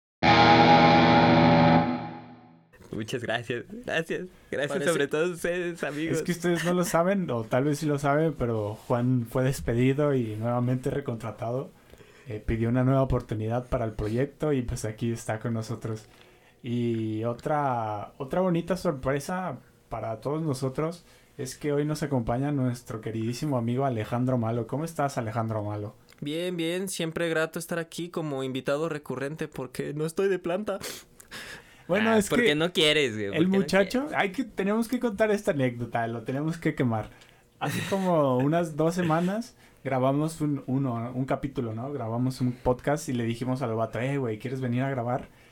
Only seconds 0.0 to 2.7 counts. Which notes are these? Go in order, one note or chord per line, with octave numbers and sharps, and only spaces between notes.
E2 A#2